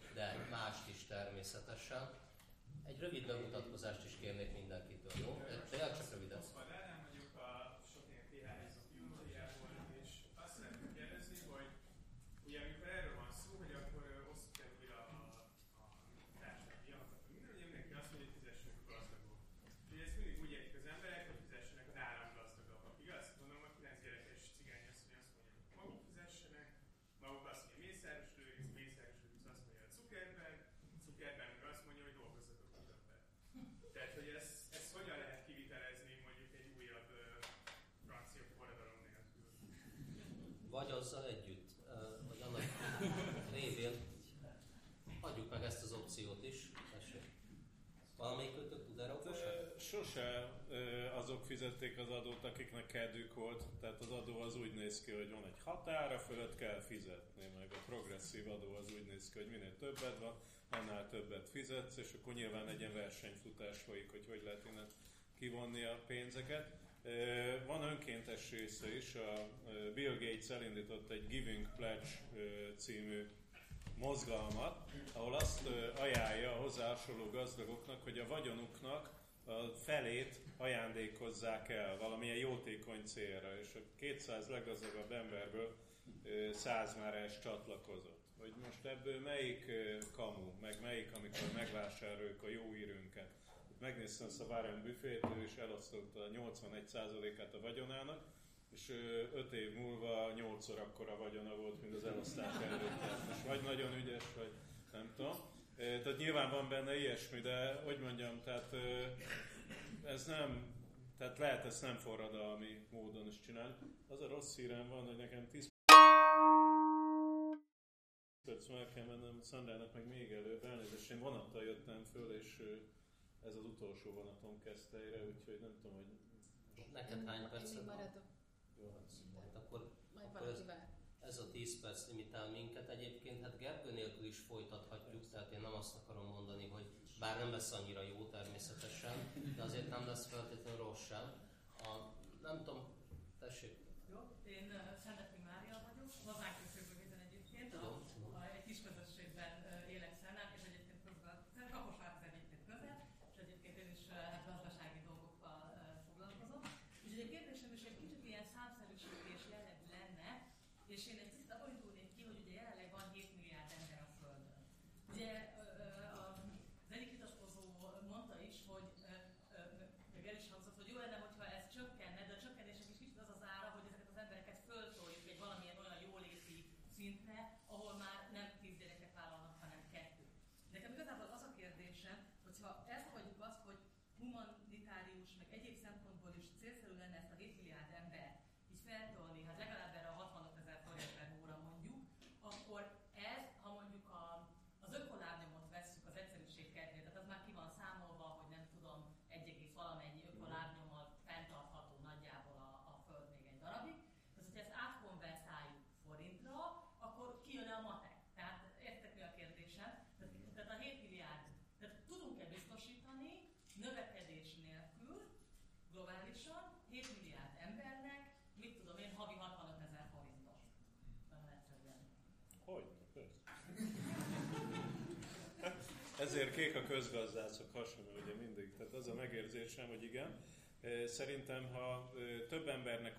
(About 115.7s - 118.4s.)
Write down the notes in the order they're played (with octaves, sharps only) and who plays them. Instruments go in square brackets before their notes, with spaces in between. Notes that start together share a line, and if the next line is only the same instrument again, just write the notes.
[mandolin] D#4 C#6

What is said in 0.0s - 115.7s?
de mást is természetesen. Egy rövid bemutatkozást is kérnék mindenkitől, jó? Tényleg csak röviden. vagy azzal együtt, vagy annak révén adjuk meg ezt az opciót is. Valamelyik tud erre okosat? Sose azok fizették az adót, akiknek kedvük volt. Tehát az adó az úgy néz ki, hogy van egy határa, fölött kell fizetni, meg a progresszív adó az úgy néz ki, hogy minél többet van, annál többet fizetsz, és akkor nyilván egy ilyen versenyfutás folyik, hogy hogy lehet innen kivonni a pénzeket. Van önkéntes része is, a Bill Gates elindított egy Giving Pledge című mozgalmat, ahol azt ajánlja a hozzá hasonló gazdagoknak, hogy a vagyonuknak a felét ajándékozzák el valamilyen jótékony célra, és a 200 leggazdagabb emberből 100 már ezt csatlakozott. Hogy most ebből melyik kamu, meg melyik, amikor megvásároljuk a jó írünket, megnéztem ezt a Warren Buffett, ő is elosztotta 81%-át a vagyonának, és 5 év múlva 8-szor akkora vagyona volt, mint az elosztás előtt. Most vagy nagyon ügyes, vagy nem tudom. Tehát nyilván van benne ilyesmi, de hogy mondjam, tehát ez nem, tehát lehet ezt nem forradalmi módon is csinálni. Az a rossz hírem van, hogy nekem 10